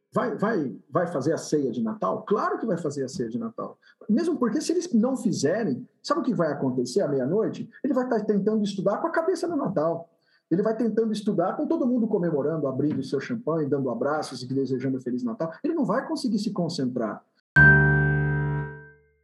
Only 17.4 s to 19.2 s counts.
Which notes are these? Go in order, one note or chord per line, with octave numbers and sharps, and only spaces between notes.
D2 G3 G6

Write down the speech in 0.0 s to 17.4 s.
vai, vai, vai fazer a ceia de Natal? Claro que vai fazer a ceia de Natal. Mesmo porque se eles não fizerem, sabe o que vai acontecer à meia-noite? Ele vai estar tentando estudar com a cabeça no Natal. Ele vai tentando estudar com todo mundo comemorando, abrindo seu champanhe, dando abraços e desejando Feliz Natal. Ele não vai conseguir se concentrar.